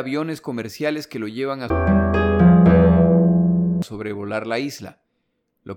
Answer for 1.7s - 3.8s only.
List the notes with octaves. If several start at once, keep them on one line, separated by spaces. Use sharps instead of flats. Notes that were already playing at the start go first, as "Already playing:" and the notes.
Already playing: E2 C#4 G4
G3
G#4
F3
E2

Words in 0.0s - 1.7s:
aviones comerciales que lo llevan a